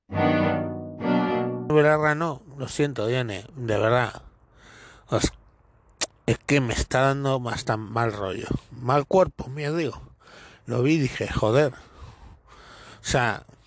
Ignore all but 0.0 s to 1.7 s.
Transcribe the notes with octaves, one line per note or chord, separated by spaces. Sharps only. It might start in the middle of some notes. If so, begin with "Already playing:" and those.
G2 D#3 F#3 B3 D4
B2 F#3 A#3 D4